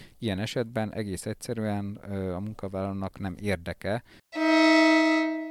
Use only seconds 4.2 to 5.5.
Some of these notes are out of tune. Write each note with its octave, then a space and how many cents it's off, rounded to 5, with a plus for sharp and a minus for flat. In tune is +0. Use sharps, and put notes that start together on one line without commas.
D#4 +25 E5 +0